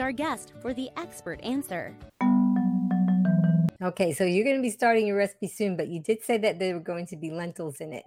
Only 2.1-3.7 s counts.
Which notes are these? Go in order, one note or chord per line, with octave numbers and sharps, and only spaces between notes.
G3 B3
F#3
F#3
F#3
E3
E3